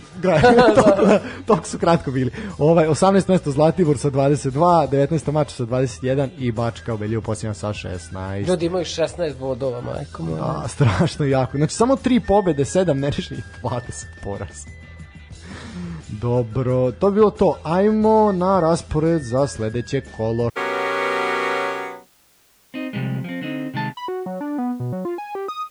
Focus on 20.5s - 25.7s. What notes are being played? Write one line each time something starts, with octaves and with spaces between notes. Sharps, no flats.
B2 F#3 B3 C#4 G4 A#4
C4 D#4
C3 F3 G3 G#3
F3 C4
D3 C4 D#4
C3 D#3 G#3 A5
B5
F#4
F#3
D4
B3
B2
F#3
F4
G#5
G4
D#6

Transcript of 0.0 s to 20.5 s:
Toliko, toliko su kratko bili. Ovaj, 18 mesto Zlatibor sa 22, 19 Mača sa 21 i Bačka ubeljivo posljednja sa 16. Ljudi imaju 16 bodova, majko moja. A, strašno jako. Znači, samo tri pobede, sedam nerešenih, 20 poraz. Dobro, to bi bilo to. Ajmo na raspored za sledeće kolo.